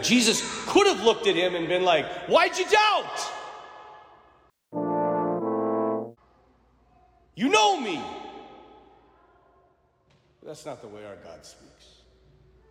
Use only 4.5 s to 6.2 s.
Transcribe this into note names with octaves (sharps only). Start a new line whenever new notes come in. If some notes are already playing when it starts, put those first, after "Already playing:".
A#2 F3 A3 D4
A#2 A3 C4 E4